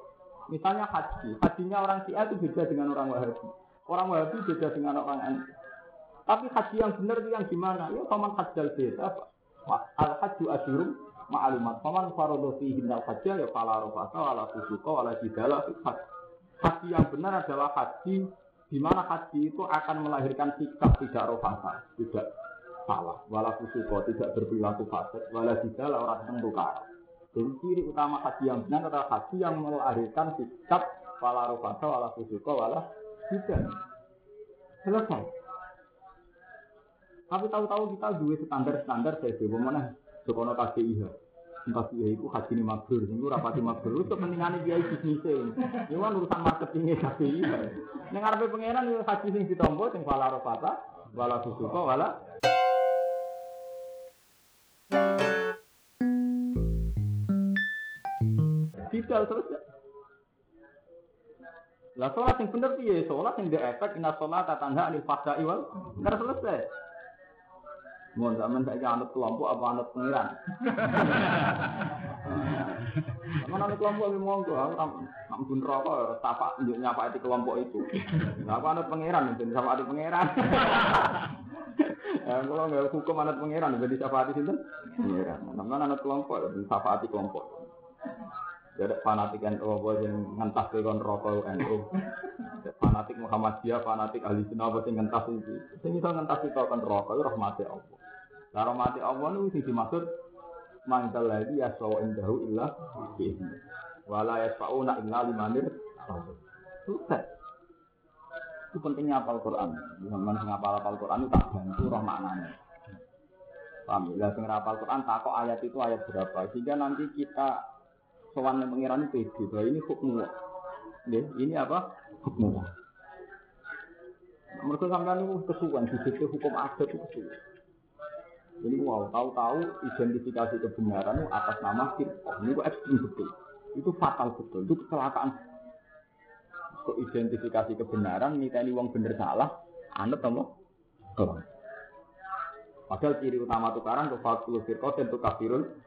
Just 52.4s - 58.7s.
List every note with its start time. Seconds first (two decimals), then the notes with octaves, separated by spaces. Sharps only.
52.43 C5 F5 F#5
54.92 G3 C#4 F#4 D5 F5
55.19 F#3 A4
56.01 B3
56.56 A1
56.97 G#2
57.29 G3
57.56 A6
58.05 G5
58.21 A2
58.39 D#3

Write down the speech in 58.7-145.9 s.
tidak selesai. Lah sholat yang bener piye? Sholat yang dia efek inna sholat tatangga anil fahsya iwal. Nggak selesai. Mau zaman saya anut kelompok apa anut pengiran? Sama anut kelompok ini monggo, aku ampun rokok, tapak nyapa di kelompok itu. Aku anut pengiran, jadi sapa di pengiran. Ya, kalau nggak hukum anut pengiran, jadi sapa di situ. Pengiran, nama anut kelompok, jadi sapa di kelompok. Jadi fanatik NU apa yang ngentas ke kon rokok NU. Fanatik Muhammadiyah, fanatik ahli sunnah apa yang ngentas itu. Sing iso ngentas itu kon rokok itu rahmati Allah. Lah rahmati Allah itu sing dimaksud mangkal lagi ya sawa indahu illa bihi. Wala yasfauna illa limanir. Sudah. Itu pentingnya apal Quran. Zaman sing apal apal Quran itu tak bantu roh maknanya. Paham ya? Sing apal Quran takok ayat itu ayat berapa sehingga nanti kita sowan yang pengiran pede bahwa ini hukum Nggih, ini apa? Hukum Mereka sampean itu kesuwan, di hukum adat itu kesuwan. Ini wow, tahu-tahu identifikasi kebenaran atas nama firqah. Ini kok ekstrim betul. Itu fatal betul. Itu kecelakaan. Untuk identifikasi kebenaran, ini uang bener salah, anut? Kelam. Padahal ciri utama tukaran kefakul firqah dan tukafirun